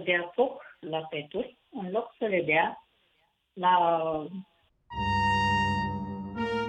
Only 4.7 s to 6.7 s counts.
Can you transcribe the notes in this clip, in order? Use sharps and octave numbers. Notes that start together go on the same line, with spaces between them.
C#2 G2 A#5
A2 A#3 A#4